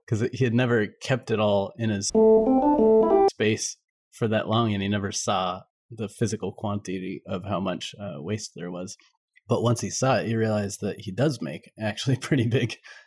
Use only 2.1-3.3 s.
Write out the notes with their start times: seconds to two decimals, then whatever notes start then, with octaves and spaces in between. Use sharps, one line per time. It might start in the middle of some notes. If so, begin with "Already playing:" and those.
2.15 A3
2.46 C4
2.62 D4
2.78 A3
3.03 E4
3.10 G4